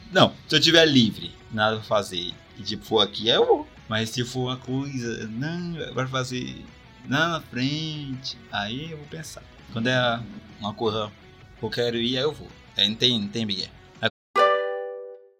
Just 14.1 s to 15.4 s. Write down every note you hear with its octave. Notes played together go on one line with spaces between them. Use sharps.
G4 B4 D5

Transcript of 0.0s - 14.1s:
Não, se eu tiver livre, nada pra fazer, e tipo, for aqui, aí eu vou. Mas se for uma coisa, não, vai fazer lá na frente, aí eu vou pensar. Quando é uma coisa que eu quero ir, aí eu vou. Aí não tem, não tem Miguel. Aí